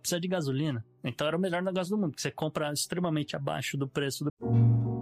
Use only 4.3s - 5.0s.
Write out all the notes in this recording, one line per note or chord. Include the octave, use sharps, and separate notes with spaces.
C#2 A#2 C#3 A#3 F#4 A#4
C#3 A#3 F#4 A#4